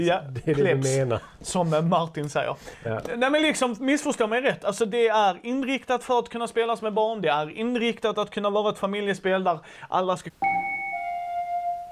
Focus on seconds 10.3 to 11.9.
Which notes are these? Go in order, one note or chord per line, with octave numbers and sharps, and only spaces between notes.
G5 C#7
F5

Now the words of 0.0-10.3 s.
Ja, det är det plebs. du menar. Som eh, Martin säger. Ja. Nej men liksom, missförstå mig rätt. Alltså det är inriktat för att kunna spelas med barn. Det är inriktat att kunna vara ett familjespel där alla ska